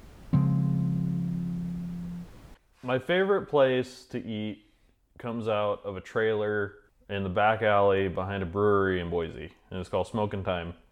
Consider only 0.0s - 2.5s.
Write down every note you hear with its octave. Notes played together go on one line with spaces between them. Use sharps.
C#3 F3 G#3 C4